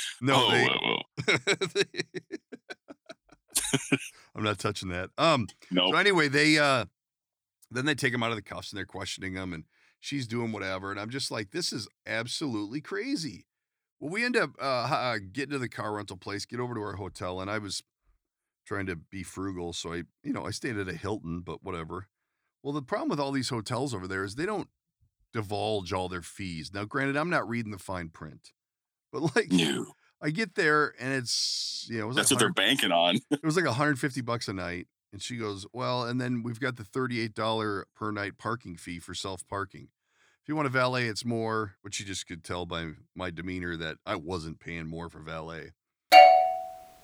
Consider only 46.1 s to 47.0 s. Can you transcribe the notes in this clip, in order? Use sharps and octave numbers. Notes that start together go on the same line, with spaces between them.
D5 E5 F#5 C#7 D7 F7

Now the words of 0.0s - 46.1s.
No, oh, they, whoa, whoa. I'm not touching that. Um No. so anyway, they uh then they take him out of the cuffs and they're questioning him and she's doing whatever and I'm just like this is absolutely crazy. Well, we end up uh, uh getting to the car rental place, get over to our hotel and I was trying to be frugal, so I, you know, I stayed at a Hilton, but whatever. Well, the problem with all these hotels over there is they don't divulge all their fees. Now, granted, I'm not reading the fine print. But like No. I get there and it's, you know, it That's like what they're banking on. it was like 150 bucks a night. And she goes, Well, and then we've got the $38 per night parking fee for self parking. If you want a valet, it's more, which you just could tell by my demeanor that I wasn't paying more for valet.